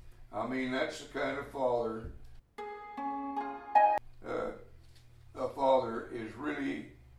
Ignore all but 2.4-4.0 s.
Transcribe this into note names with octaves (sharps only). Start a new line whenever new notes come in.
G#4
C#4
F4 G#4
D#4 D#5 G#5